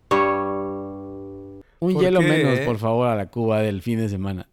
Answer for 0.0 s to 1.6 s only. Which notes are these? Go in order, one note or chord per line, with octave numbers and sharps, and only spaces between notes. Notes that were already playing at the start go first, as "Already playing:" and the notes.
G2 G3 C#5